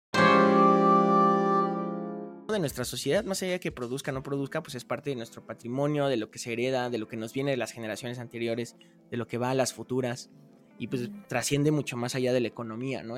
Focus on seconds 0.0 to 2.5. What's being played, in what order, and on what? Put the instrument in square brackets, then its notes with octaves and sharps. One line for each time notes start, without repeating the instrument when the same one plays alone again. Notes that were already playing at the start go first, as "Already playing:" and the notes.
[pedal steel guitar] F3 G#3 E4 [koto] C#4 C5 [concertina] G4 D5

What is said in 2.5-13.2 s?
De nuestra sociedad, más allá de que produzca o no produzca, pues es parte de nuestro patrimonio, de lo que se hereda, de lo que nos viene de las generaciones anteriores, de lo que va a las futuras, y pues trasciende mucho más allá de la economía, ¿no?